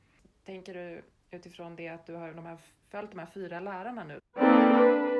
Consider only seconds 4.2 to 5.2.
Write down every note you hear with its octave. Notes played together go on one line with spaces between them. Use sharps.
A#3 C4 D#4 A4 B4 D5
D4 B4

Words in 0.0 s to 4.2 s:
Tänker du utifrån det att du har de här, följt de här fyra lärarna nu